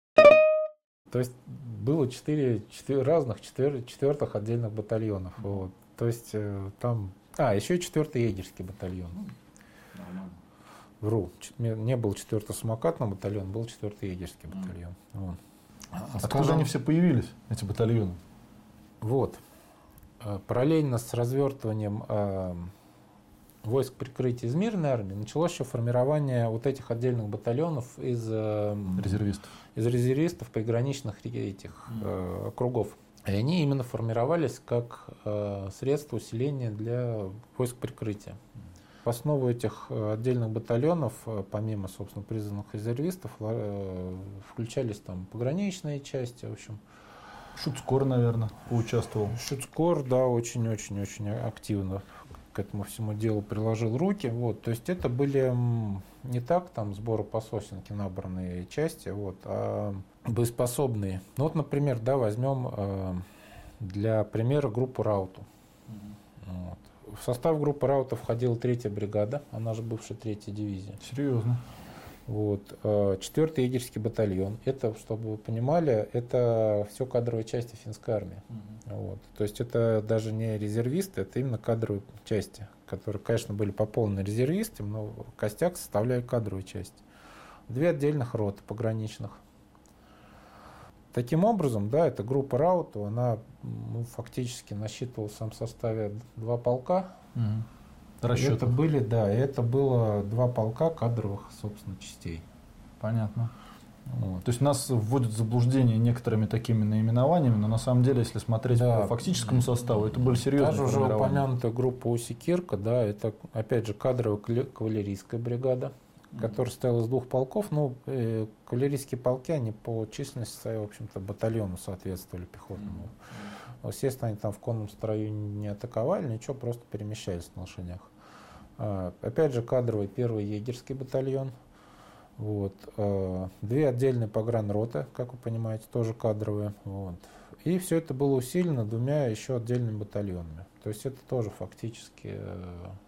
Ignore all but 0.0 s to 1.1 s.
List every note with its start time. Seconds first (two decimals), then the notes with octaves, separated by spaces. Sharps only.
0.18 D#5
0.25 D5
0.31 D#5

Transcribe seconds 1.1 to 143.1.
то есть было четыре, разных четвер, четвертых отдельных батальонов. Вот, то есть э, там, а еще четвертый егерский батальон. Вру. Не был четвертый самокатный батальон, был четвертый егерский батальон. Вот. А Откуда Скажем, они все появились, эти батальоны? Вот. Э, параллельно с развертыванием э, войск прикрытия из мирной армии началось еще формирование вот этих отдельных батальонов из э, резервистов, из резервистов приграничных этих э, округов. И они именно формировались как э, средство усиления для войск прикрытия. В основу этих э, отдельных батальонов, э, помимо, собственно, призванных резервистов, э, включались там пограничные части, в общем. Шуцкор, наверное, поучаствовал. Шуцкор, да, очень-очень-очень активно к этому всему делу приложил руки. Вот, то есть это были не так там сборы по сосенке набранные части, вот, а боеспособные. Ну вот, например, да, возьмем для примера группу Рауту. В состав группы Раута входила третья бригада, она же бывшая третья дивизия. Серьезно. Вот. Э, четвертый егерский батальон. Это, чтобы вы понимали, это все кадровые части финской армии. Угу. Вот. То есть это даже не резервисты, это именно кадровые части, которые, конечно, были пополнены резервистами, но костяк составляют кадровые части. Две отдельных роты пограничных. Таким образом, да, эта группа Рауту, она ну, фактически насчитывала в своем составе два полка. Угу. Это были, да, это было два полка кадровых, собственно, частей. Понятно. Вот. То есть нас вводят в заблуждение некоторыми такими наименованиями, но на самом деле, если смотреть да. по фактическому составу, это были серьезные Даже уже упомянутая группа Уси Кирка, да, это опять же кадровая кавалерийская бригада, которая состояла из двух полков. Ну, э, кавалерийские полки, они по численности в общем-то, батальону соответствовали пехотному. Естественно, они там в конном строю не атаковали, ничего, просто перемещались на лошадях. А, опять же, кадровый первый егерский батальон– вот. Э, две отдельные погранроты, как вы понимаете, тоже кадровые. Вот. И все это было усилено двумя еще отдельными батальонами. То есть это тоже фактически... Э,